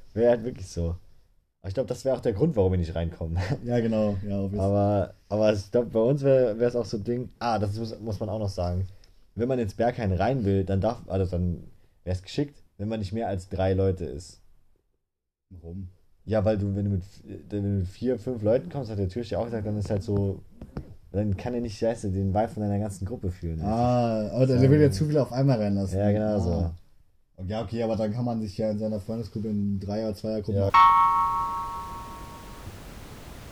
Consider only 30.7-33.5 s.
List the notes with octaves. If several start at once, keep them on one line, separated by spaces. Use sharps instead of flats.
A#5 C#6 E6